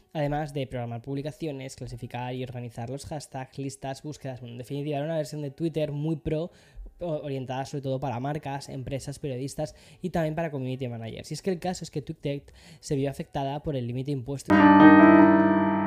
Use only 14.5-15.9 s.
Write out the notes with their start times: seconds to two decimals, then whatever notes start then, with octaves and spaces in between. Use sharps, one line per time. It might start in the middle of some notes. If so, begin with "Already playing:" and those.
Already playing: G2 D#4
14.60 D4
14.80 D#3 D#4
14.99 E4
15.19 D#4